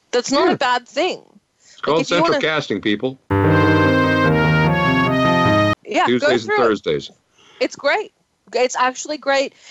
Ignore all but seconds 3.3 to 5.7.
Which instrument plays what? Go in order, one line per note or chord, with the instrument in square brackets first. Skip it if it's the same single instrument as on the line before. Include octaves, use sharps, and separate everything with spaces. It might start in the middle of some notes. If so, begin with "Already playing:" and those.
Already playing: [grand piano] G2
[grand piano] D#3 [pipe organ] C5
[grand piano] D#3
C4
D#4
[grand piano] D#2 [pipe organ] A#4
[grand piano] D#3
[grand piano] F3 [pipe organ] C#5
[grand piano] C3
[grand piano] C3 [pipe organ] D#5
[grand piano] F3
G#2